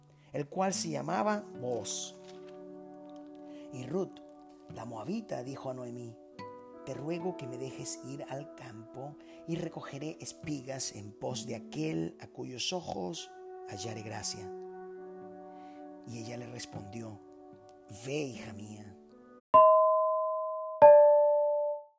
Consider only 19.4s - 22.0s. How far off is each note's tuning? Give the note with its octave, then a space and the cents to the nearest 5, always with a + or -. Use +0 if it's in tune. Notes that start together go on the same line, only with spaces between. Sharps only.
D#5 +30 C6 -40
D5 +0 A5 +0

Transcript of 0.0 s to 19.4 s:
el cual se llamaba Boz. Y Ruth, la moabita, dijo a Noemí, te ruego que me dejes ir al campo y recogeré espigas en pos de aquel a cuyos ojos hallaré gracia. Y ella le respondió, ve, hija mía.